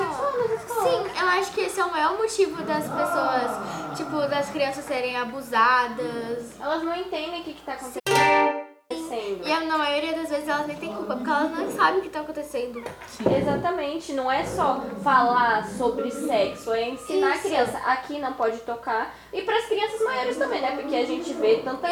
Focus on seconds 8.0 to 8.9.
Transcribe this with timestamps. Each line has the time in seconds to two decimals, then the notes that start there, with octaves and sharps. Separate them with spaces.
8.07 G4
8.11 A#4
8.15 D4